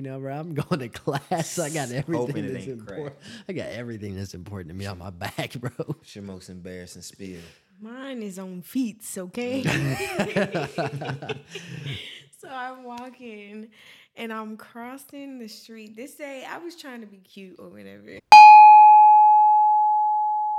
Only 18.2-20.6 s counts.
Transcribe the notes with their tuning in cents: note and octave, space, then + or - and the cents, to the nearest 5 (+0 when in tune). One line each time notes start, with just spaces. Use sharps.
G#5 +35